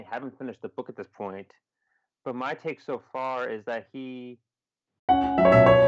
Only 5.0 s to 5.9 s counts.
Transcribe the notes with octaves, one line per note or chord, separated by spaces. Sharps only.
C#4 F#5
C#4
F#3 E5
C#5
B2 E5
C#5